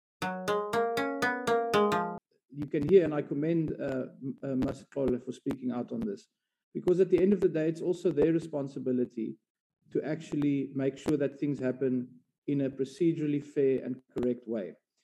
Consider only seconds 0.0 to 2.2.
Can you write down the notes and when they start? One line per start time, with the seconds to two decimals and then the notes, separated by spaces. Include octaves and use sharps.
0.22 F#3
0.48 G#3
0.73 A#3
0.97 C#4
1.22 B3
1.47 A#3
1.74 G#3
1.92 F3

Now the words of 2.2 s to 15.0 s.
you can hear, and I commend uh, uh, for speaking out on this, because at the end of the day, it's also their responsibility to actually make sure that things happen in a procedurally fair and correct way.